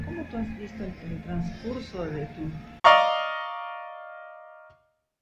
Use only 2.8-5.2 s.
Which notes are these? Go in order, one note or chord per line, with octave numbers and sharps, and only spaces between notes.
D5 D#5 F5 A#5 C#6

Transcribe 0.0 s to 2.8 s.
¿Cómo tú has visto el, el transcurso de tu,